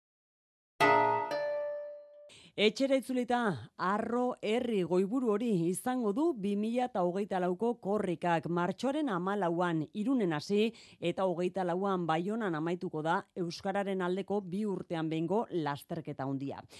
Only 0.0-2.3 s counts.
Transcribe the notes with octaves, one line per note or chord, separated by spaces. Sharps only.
A#2 D4 G#4 E5 A5 A#5
D5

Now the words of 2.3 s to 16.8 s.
Etxera itzulita, arro herri goiburu hori izango du 2008 lauko korrikak martxoaren amalauan irunen hasi eta hogeita lauan baionan amaituko da Euskararen aldeko bi urtean bengo lasterketa handia.